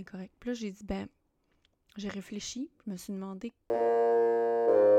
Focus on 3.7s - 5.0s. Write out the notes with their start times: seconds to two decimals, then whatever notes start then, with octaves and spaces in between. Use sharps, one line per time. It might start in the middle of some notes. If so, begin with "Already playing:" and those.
Already playing: A#2
4.67 G#2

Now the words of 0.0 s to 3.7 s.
est correct. Puis là, j'ai dit ben, j'ai réfléchi, je me suis demandé